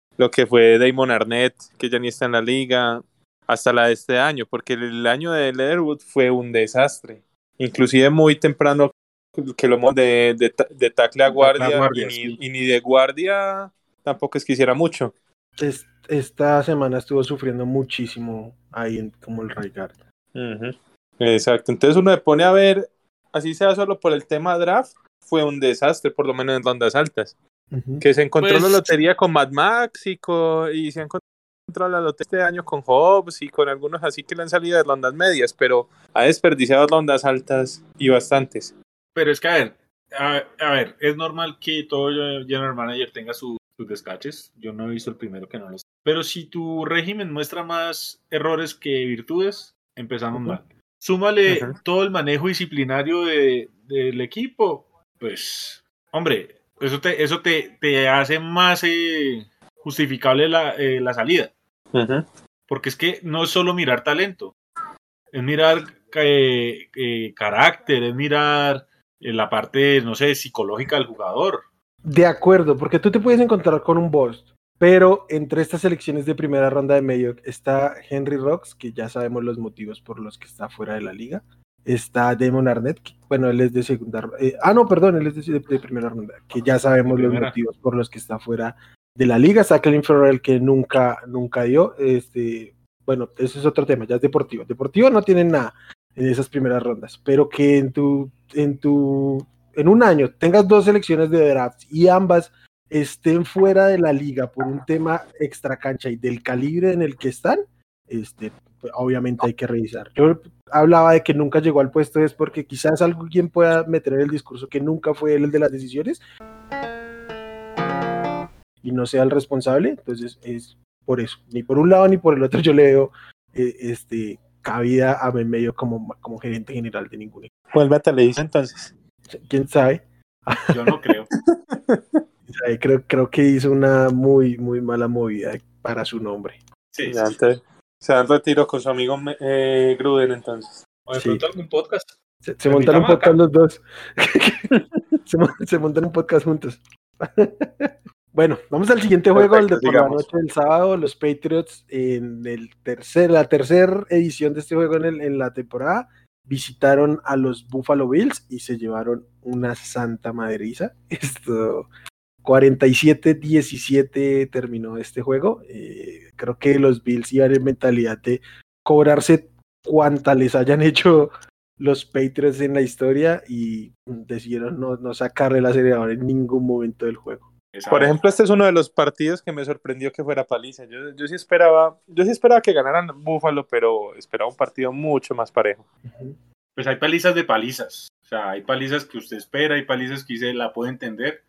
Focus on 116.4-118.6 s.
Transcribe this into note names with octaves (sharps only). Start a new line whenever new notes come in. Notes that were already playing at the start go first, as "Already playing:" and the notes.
Already playing: A3
C#4
A#3
A3
F2 C#3 F3 A#3
C#4
A#3
D4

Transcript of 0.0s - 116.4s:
lo que fue Damon Arnett, que ya ni está en la liga, hasta la de este año, porque el año de Leatherwood fue un desastre. Inclusive muy temprano que lo de, de, de tackle a guardia, y, ni, de guardia tampoco es que hiciera mucho. esta semana estuvo sufriendo muchísimo ahí en, como el Raigard. Exacto, entonces uno le pone a ver, así sea solo por el tema draft, fue un desastre, por lo menos en rondas altas. Que se encontró la pues lotería con Mad Max y, con, y se encontró la lotería este año con Hobbs y con algunos así que le han salido de rondas medias, pero ha desperdiciado rondas altas y bastantes. Pero es que, a ver, a, ver, es normal que todo general manager tenga sus descaches. Yo no he visto el primero que no los. Pero si tu régimen muestra más errores que virtudes, empezamos mal. Súmale todo el manejo disciplinario de, del equipo, pues, hombre, eso te, eso te, te hace más eh, justificable la, eh, la salida. Porque es que no es solo mirar talento, es mirar eh, eh, carácter, es mirar la parte, no sé, psicológica del jugador. De acuerdo, porque tú te puedes encontrar con un boss, pero entre estas elecciones de primera ronda de medio está Henry Rocks, que ya sabemos los motivos por los que está fuera de la liga. Está Damon Arnett, bueno, él es de segunda eh, ah, no, perdón, él es de, de, primera ronda, que ya sabemos los motivos por los que está fuera de la liga. Está Clem Ferrell, que nunca, nunca dio. Este, bueno, ese es otro tema, ya es deportivo. Deportivo no tiene nada en esas primeras rondas, pero que en tu, en tu, en un año tengas dos selecciones de draft y ambas estén fuera de la liga por un tema extra cancha y del calibre en el que están, este, obviamente hay que revisar. Yo hablaba de que nunca llegó al puesto es porque quizás alguien pueda meter en el discurso que nunca fue él el de las decisiones